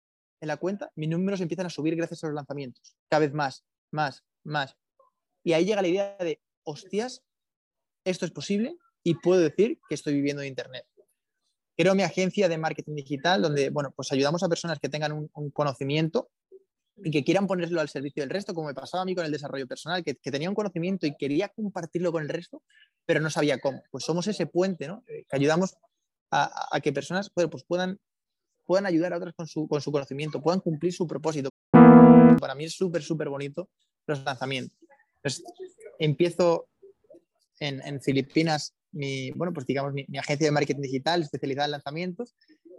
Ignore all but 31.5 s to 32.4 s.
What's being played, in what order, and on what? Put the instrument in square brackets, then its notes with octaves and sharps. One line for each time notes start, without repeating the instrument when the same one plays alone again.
[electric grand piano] E3 A#3 B3 E4